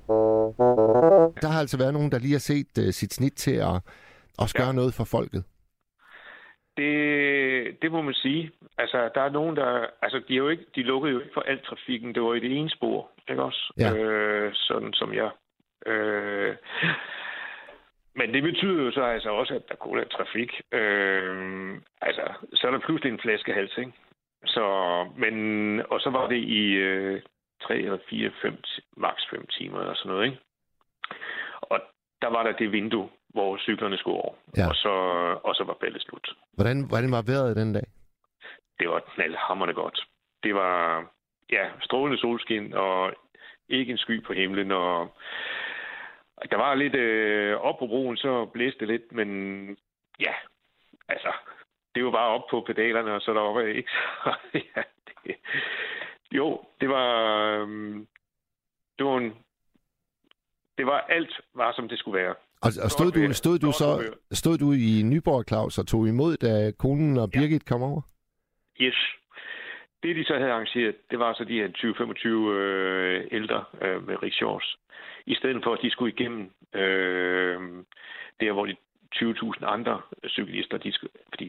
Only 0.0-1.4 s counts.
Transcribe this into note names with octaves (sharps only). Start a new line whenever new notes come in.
A2
B2
A2
A2
B2
E3
G3
E3